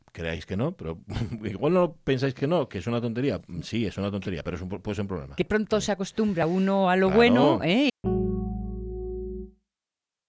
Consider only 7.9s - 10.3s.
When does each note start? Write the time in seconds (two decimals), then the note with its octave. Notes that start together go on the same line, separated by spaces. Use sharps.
8.04 A1 F#3 G#3 F#4